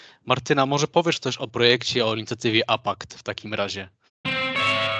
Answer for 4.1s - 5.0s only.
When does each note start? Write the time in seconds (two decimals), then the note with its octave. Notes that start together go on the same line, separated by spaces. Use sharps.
4.26 C4
4.56 C#5 E5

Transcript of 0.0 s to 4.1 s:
Martyna, może powiesz coś o projekcie, o inicjatywie APACT w takim razie?